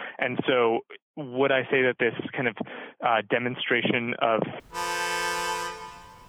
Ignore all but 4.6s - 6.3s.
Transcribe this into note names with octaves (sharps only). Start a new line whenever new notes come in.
F3 A4 B4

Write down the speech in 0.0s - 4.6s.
And so would I say that this kind of uh, demonstration of